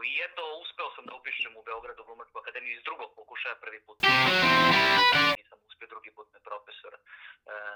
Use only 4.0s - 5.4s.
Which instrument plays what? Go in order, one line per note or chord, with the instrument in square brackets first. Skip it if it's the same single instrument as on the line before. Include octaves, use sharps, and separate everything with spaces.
[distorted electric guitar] C3 G4
F#3
E2 C4
G3 E4
B4
D5 F#5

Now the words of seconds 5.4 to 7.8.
nisam uspio, drugi put me profesor e,